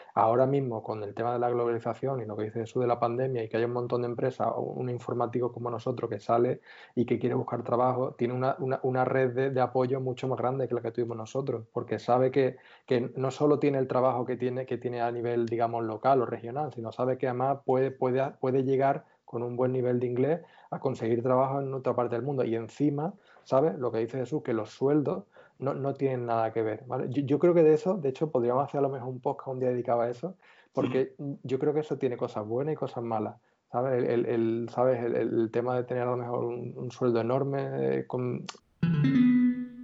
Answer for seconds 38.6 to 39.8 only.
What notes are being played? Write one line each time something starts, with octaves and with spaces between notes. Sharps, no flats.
E3
D3
C4
B3